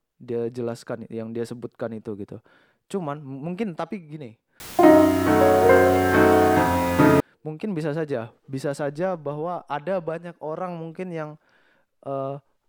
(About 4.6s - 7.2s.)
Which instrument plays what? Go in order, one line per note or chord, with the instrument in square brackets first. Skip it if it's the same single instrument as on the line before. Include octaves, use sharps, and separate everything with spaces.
[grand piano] F4
[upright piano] F#2 [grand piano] D#4
[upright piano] D#3 A3 D#4 F#4
[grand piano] C#5
A#4
[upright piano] F#2 [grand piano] C5
[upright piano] D#3 A3 D#4 F#4
F2
C#3 F3 A3 D#4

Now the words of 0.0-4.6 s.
dia jelaskan yang dia sebutkan itu gitu. Cuman mungkin tapi gini,